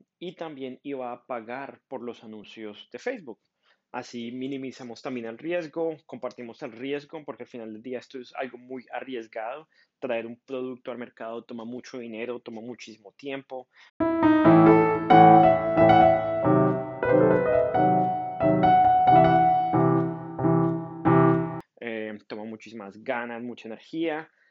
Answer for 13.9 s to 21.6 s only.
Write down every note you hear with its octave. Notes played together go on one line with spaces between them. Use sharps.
E4
D#4
A2 E3 E4
A4
A2 E3 F#5
E5
A2 E3 E5
F#5
E5
C3 D#3 F#3
B4
C3 D#3 F#3 C5
A4
B4
D#5
E5
C3 D#3 F#3 F#5
C3 D#3 F#3 E5
F#5
F#5
C3 F#5
E3 E5
F#5
C3 E3
C3 E3
C3 E3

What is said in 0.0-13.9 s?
y también iba a pagar por los anuncios de Facebook. Así minimizamos también el riesgo, compartimos el riesgo, porque al final del día esto es algo muy arriesgado. Traer un producto al mercado toma mucho dinero, toma muchísimo tiempo,